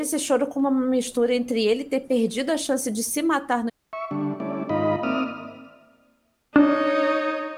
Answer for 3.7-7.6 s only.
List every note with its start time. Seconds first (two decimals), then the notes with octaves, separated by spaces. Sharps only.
3.93 E5 C#6
4.11 D3 G3 D4
4.40 G3 A3 C#4 E4 D5
4.69 G#2 D#3 D#4 F4 D#5 B5
5.03 A#3 C4 D5 E5 D#6 F6
6.56 D4 D#4 C#5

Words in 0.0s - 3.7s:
esse choro como uma mistura entre ele ter perdido a chance de se matar no